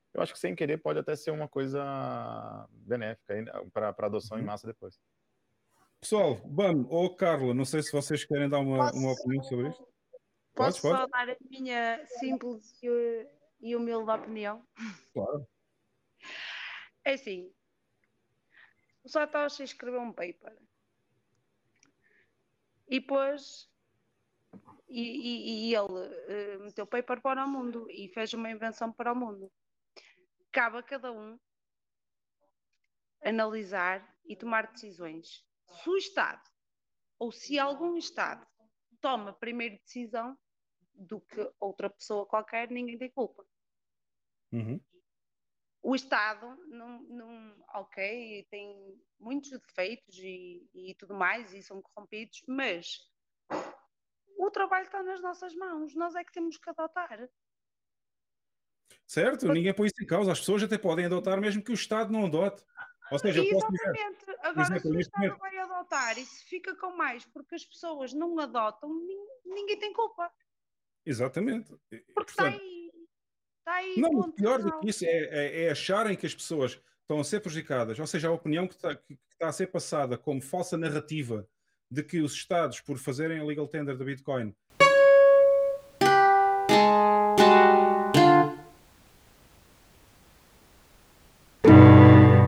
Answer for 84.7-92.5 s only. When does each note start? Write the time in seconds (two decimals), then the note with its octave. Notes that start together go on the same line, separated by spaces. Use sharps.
84.80 C#5
86.01 G4 B4
86.69 G#3 G#4 A4
87.38 G3 G#3 F#4 A5
88.14 D3 F4
91.65 G2 B2 D#4 A4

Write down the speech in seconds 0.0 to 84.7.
eu acho que sem querer pode até ser uma coisa benéfica para adoção uhum. em massa depois. Pessoal, vamos, ou Carla, não sei se vocês querem dar uma, uma opinião sobre isto. Posso pode, só pode? dar a minha simples e humilde opinião? Claro. É assim, o Satoshi escreveu um paper e depois e, e, e ele uh, meteu paper para o mundo e fez uma invenção para o mundo. Cabe a cada um analisar e tomar decisões. Se o Estado ou se algum Estado toma primeiro decisão do que outra pessoa qualquer, ninguém tem culpa. Uhum. O Estado, não, não, ok, tem muitos defeitos e, e tudo mais, e são corrompidos, mas o trabalho está nas nossas mãos, nós é que temos que adotar. Certo, ninguém põe isso em causa, as pessoas até podem adotar mesmo que o Estado não adote. Ou seja, Exatamente. Dizer, Agora, se o Estado vai adotar e se fica com mais porque as pessoas não adotam, ninguém tem culpa. Exatamente. Porque Portanto, está aí. Está aí não, o pior do que isso é, é, é, acharem que as pessoas estão a ser prejudicadas, ou seja, a opinião que está, que está a ser passada como falsa narrativa de que os Estados, por fazerem a legal tender da Bitcoin,